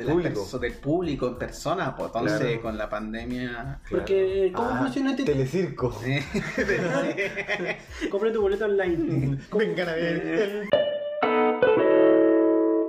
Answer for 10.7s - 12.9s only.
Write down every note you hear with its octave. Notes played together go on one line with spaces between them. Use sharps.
D5
B3 D#4 A4 F#5 E6
A4 B4
E4 F#4 A4 C#5 D#5